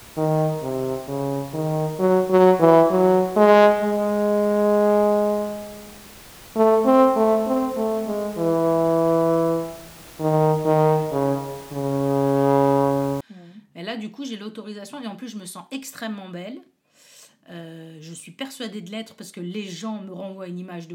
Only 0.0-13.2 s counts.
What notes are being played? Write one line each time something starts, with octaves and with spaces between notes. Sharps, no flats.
D#3
C3
C#3
D#3
F#3
F#3
E3
F#3
G#3
G#3
A3
C4
A3
C4
A3
G#3
E3
D#3
D#3
C#3
C#3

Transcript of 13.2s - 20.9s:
Mhm. Et là, du coup, j'ai l'autorisation et en plus, je me sens extrêmement belle. Euh, je suis persuadée de l'être parce que les gens me renvoient une image de